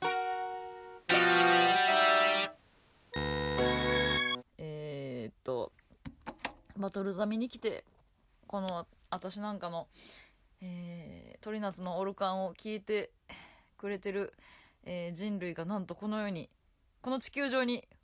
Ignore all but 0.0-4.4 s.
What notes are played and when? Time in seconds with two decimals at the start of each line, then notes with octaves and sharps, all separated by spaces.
0.02 F#4 A#4
1.10 B2 F3 G3 F#4 D#5
1.88 D#4 D5 E5
3.14 D2 B4 A#6
3.58 B2 C#6 G#6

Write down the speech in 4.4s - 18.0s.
えー、っと、バトルザミに来て、この、私なんかの、えー、鳥夏のオルカンを聞いてくれてる、えー人類がなんとこの世に、この地球上に、